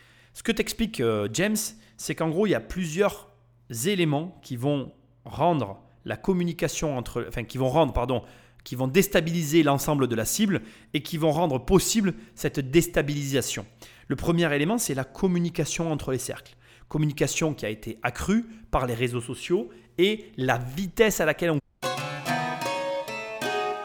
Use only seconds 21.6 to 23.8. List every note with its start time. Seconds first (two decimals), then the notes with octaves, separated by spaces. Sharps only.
21.83 F#4 C5 C#5
21.97 D3 C#4
22.26 D#3 F3 B3 E4
22.61 D#4 C#5
23.08 A3
23.41 D#4 F#4 G#4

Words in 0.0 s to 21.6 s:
ce que t'explique euh, James, c'est qu'en gros, il y a plusieurs éléments qui vont rendre la communication entre, enfin, qui vont rendre, pardon, qui vont déstabiliser l'ensemble de la cible et qui vont rendre possible cette déstabilisation. Le premier élément, c'est la communication entre les cercles. Communication qui a été accrue par les réseaux sociaux et la vitesse à laquelle on